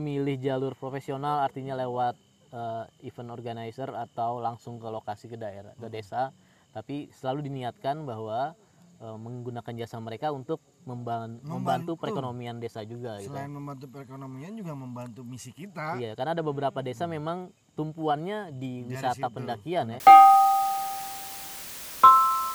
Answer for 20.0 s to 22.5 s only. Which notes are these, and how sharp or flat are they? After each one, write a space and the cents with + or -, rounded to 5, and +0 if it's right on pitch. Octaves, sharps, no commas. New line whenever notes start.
G5 +0 D#6 +0
C6 +0 E6 +0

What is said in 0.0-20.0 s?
milih jalur profesional artinya lewat eh, event organizer atau langsung ke lokasi ke daerah ke desa. Tapi selalu diniatkan bahwa eh, menggunakan jasa mereka untuk memban- membantu. perekonomian desa juga gitu. selain membantu perekonomian juga membantu misi kita. Iya, karena ada beberapa desa memang tumpuannya di Dari wisata situ, pendakian ya.